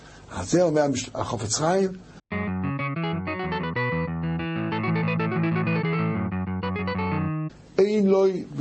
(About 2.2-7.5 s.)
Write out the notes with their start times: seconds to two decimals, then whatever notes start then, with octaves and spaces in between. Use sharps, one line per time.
2.32 F#2 G#3
2.47 F#2
2.64 C#3
2.79 C#3 C#4
2.96 E3
3.03 G#4
3.12 F#2
3.27 F#3 D#4
3.39 F#4
3.43 E2
3.52 A4
3.60 E2 B4
3.76 B2 B4
3.92 E2
4.07 E2
4.23 E3
4.39 E3
4.56 A2
4.72 A2 A4
4.83 F#4
4.87 E3
4.95 A4
5.03 A2 B4
5.19 A2 A4
5.32 F#4
5.36 E3
5.43 E4
5.51 A2 F#4
5.67 E3 B4
5.76 A4
5.83 E3 G#4
5.93 A4
5.99 A2
6.15 F#2
6.32 F#2
6.47 F#2
6.63 F#2 B4
6.76 G#4
6.79 F#2
6.87 B4
6.95 F#2 A4
7.12 D#3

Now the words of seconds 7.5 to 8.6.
אין לו,